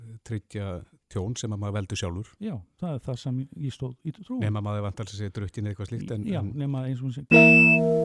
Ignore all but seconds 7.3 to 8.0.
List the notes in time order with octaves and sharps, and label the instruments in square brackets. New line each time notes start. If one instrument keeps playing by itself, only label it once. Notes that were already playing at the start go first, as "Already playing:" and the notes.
[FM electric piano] E3 A#3 E4 A#4 E5 [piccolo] E7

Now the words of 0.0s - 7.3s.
tryggja tjón sem að maður veldur sjálfur Já, það er það sem ég stóð í trú Nefn að maður vantar sér drukkin eða eitthvað slíkt en, Já, nefn að eins og